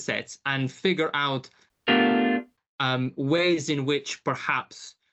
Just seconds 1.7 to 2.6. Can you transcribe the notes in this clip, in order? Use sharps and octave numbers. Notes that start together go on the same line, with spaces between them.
A3 B3 D4 F4 G4 A#4